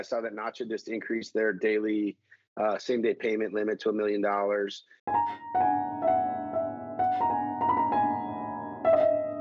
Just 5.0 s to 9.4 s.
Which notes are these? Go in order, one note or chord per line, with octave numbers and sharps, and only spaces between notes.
G#5
A#5
F#5
G#5
E5
F#5
E5
F#5
A#5
G#5
A#5
B5
A#5
G#5
E5
D#5
E5